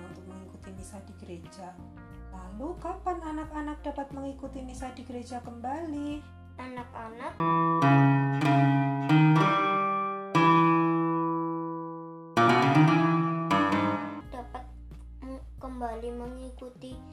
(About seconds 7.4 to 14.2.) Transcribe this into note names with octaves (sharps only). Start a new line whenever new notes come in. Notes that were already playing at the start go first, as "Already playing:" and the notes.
Already playing: E3
C#3
D#3
C#3
D#3
E3
G3
E3
A#2
B2
C#3
D#3
E3
G2
G#2